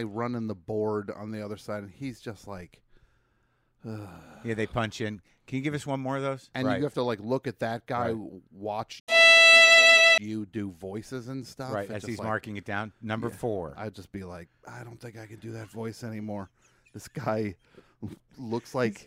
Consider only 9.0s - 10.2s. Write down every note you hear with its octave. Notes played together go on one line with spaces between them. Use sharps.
E5